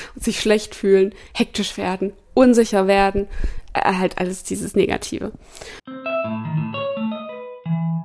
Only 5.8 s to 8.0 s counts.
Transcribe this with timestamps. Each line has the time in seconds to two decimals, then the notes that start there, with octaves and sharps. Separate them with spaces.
5.87 C4
6.06 E5
6.24 A2
6.45 D#3
6.57 A2
6.74 C#5
6.97 A3
7.12 D#5
7.29 B4
7.66 E3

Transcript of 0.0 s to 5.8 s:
und sich schlecht fühlen, hektisch werden, unsicher werden, äh, halt alles dieses Negative.